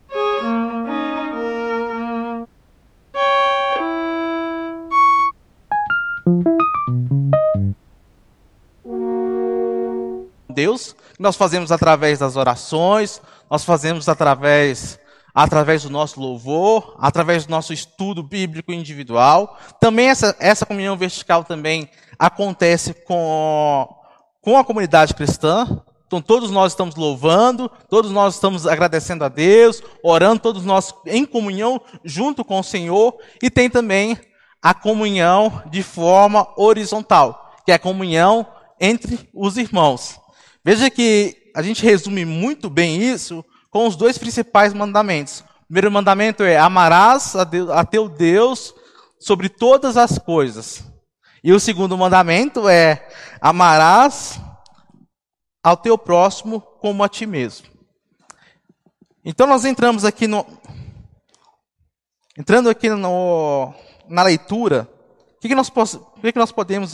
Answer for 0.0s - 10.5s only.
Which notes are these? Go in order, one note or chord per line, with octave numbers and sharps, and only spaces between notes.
G#4 C#5
A#3
C#4 D#4
A#3 A#4
A#3
C#5 G5
E4
C#6
G#5
F6
F3
E4
D#6
D6
B2
C#3
D#5
G2
A#3 F#4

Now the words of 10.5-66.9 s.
Deus, que nós fazemos através das orações, nós fazemos através através do nosso louvor, através do nosso estudo bíblico individual. Também essa, essa comunhão vertical também acontece com, com a comunidade cristã. Então todos nós estamos louvando, todos nós estamos agradecendo a Deus, orando, todos nós em comunhão junto com o Senhor. E tem também a comunhão de forma horizontal, que é a comunhão entre os irmãos. Veja que a gente resume muito bem isso com os dois principais mandamentos. O primeiro mandamento é: amarás a, Deus, a teu Deus sobre todas as coisas. E o segundo mandamento é: amarás ao teu próximo como a ti mesmo. Então nós entramos aqui no entrando aqui no, na leitura, o que, que, nós, o que, que nós podemos